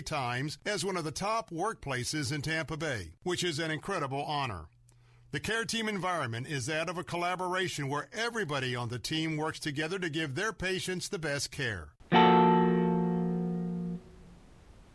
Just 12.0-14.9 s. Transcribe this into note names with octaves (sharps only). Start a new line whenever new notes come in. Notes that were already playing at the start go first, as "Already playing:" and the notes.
F3 A#3 F#4 A4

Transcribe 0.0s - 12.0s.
Times as one of the top workplaces in Tampa Bay, which is an incredible honor. The care team environment is that of a collaboration where everybody on the team works together to give their patients the best care.